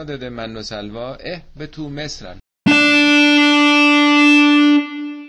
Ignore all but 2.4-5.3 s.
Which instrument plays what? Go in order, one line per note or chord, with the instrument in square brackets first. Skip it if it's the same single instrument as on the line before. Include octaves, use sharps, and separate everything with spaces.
[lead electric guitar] D4 D5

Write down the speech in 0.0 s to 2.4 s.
داده من و سلوا؟ اه به تو مصرن.